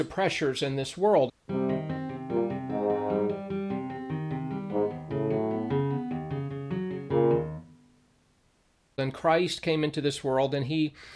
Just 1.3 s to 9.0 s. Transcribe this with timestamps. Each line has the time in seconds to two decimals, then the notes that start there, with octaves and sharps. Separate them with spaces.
1.49 C3 G3
1.69 D#3
1.89 C4
2.09 C3
2.30 A#2 G3
2.50 C3
2.69 G#2 C4
2.90 C4
3.10 G3
3.29 G3
3.50 G3
3.70 C3
3.90 C4
4.10 D#3
4.31 C3
4.51 G3
4.70 G#2 B3
4.91 D#2
5.10 A2 C#3
5.30 F#3
5.51 B3
5.70 C#3
5.90 B3
6.11 D#2
6.30 C#3
6.50 C#3
6.71 F#3
6.90 C#3
7.10 A#2 C#3
7.31 D#2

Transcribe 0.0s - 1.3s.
pressures in this world.